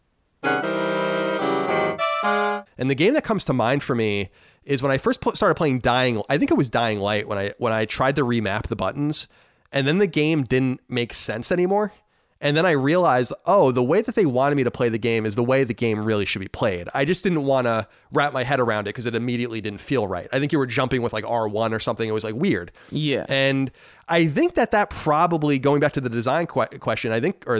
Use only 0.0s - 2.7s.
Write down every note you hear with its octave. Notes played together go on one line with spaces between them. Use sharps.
C3 D#3 G3 C#4 G#4 F#5
E3 G3 D#4 E4 A#4 C5
C#3 E3 F#3 G3 E4 G4
E2 G#2 D#3 F#3 G4
D5 E5
G#3 D5 F5